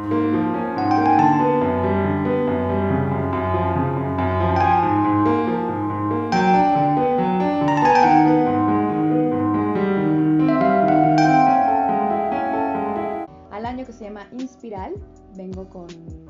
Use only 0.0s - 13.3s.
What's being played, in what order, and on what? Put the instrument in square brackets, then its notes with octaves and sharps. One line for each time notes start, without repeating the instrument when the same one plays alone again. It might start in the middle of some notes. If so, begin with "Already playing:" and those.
Already playing: [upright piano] G#2
A#3
F3
C#4
[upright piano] G#2 [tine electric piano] F#5
[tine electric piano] G5
[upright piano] A#3
[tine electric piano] G#5
[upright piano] D3 [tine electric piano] A5
[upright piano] B3
F#2
G3
D3
B3
F#2
G3
C#3
F#2
F#2
F3
C#3
F#2
F#2
F3
[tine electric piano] G5
[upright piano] F3 [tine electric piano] G#5
[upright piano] G#2
G#2
A#3
F3
G#2
G#2
A#3
[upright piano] F#3 [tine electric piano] G5
[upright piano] D4
D3
B3
F#3
D4
D3
[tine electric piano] A#5
A5
[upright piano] B3 [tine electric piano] G#5
[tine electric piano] G5
[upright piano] D#3 [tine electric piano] F#5
[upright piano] B3
G#2
G#3
D#3
B3
G#2
G#3
G3
D#3
D#3
C4
[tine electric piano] E5
[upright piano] G3 [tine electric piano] F5
[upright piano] D#3
[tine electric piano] F#5
[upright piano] D#3
[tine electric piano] G5
[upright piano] C4
C#4
A4
G#3
E4
C#4
A4
G#3
E4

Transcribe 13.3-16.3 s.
al año que se llama Inspiral. Vengo con